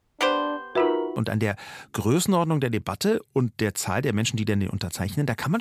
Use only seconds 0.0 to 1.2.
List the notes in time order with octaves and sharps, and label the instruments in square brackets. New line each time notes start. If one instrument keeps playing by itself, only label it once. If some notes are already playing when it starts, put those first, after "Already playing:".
[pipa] B3 G4 C5 [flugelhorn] D4
[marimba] D#4 F4 B4 [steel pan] F#4 E5 B5 [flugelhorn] A#4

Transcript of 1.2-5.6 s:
Und an der Größenordnung der Debatte und der Zahl der Menschen, die denn den unterzeichnen, da kann man